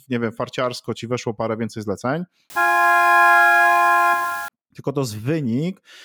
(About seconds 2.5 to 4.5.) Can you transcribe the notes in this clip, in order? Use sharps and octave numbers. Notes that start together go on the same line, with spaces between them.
F4 G#5